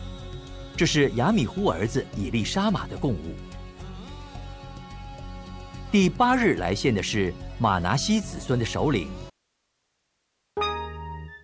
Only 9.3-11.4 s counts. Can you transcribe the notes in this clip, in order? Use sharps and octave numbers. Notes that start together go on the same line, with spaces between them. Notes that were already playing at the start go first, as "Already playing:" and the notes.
D#2 G#4 A#5 D#6
A6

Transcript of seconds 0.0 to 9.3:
这是亚米呼儿子以利沙玛的供物。第八日来献的是马拿西子孙的首领